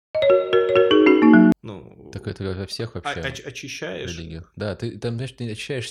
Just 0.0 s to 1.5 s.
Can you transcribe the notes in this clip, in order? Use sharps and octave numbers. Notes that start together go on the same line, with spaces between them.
D#5
C#5
F#4 A#4
F#4 A#4
C#5
F#4 A#4
D#4 G#4
C#4 F#4
A#3 D#4
F#3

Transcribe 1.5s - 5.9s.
ну... Так это во всех вообще оч- очищаешь... Религиях. Да, ты там, знаешь, ты очищаешь